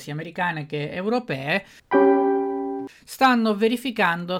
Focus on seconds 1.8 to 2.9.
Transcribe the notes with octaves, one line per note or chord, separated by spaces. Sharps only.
C#4 G4 G5 B5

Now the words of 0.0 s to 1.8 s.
sia americane che europee,